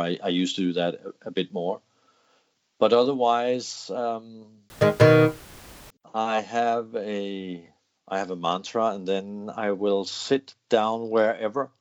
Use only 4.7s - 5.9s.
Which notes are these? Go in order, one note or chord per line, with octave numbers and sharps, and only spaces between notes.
D#3 G#3
B2 D#3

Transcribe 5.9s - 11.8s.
I have a I have a mantra, and then I will sit down wherever.